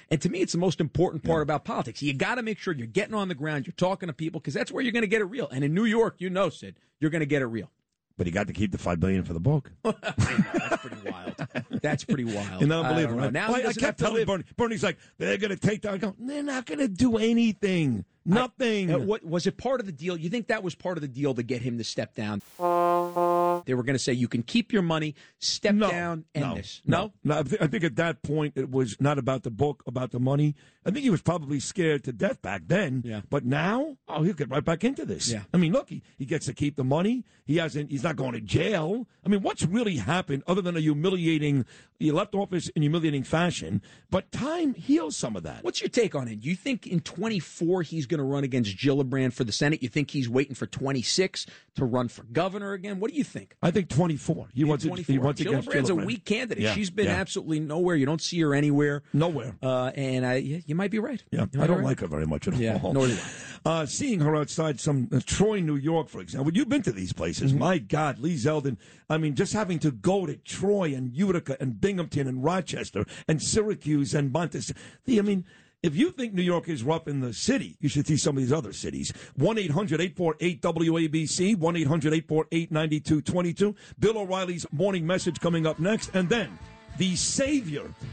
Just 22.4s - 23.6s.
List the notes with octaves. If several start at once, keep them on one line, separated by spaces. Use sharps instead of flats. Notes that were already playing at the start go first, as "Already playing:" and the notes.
F3
F3